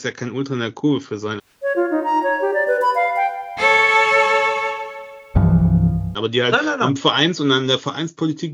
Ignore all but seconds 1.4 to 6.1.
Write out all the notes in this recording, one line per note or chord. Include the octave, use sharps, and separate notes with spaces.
C#5
F4
D#4
A#5
C#5
G4
D5
B4
B5
F5
G5
A4 C#5
C2 G2 E3 F3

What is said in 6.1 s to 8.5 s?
aber die halt Nein, nein, nein. am Vereins- und an der Vereinspolitik,